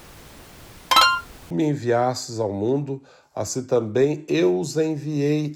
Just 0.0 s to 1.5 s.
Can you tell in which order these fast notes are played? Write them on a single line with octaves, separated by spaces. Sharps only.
C6 E6 F6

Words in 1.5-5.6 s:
me enviastes ao mundo, assim também eu os enviei